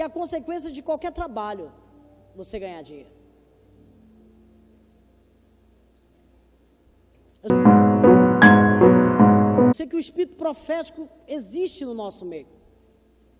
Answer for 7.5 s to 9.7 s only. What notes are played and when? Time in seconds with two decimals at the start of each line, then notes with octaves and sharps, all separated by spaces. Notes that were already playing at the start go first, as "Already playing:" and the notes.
Already playing: F#3 B3
7.65 G#2
8.04 F#3 B3
8.42 G#2 G#6
8.81 F#3 B3
9.20 G#2
9.58 B3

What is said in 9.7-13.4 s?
sei que o espírito profético existe no nosso meio.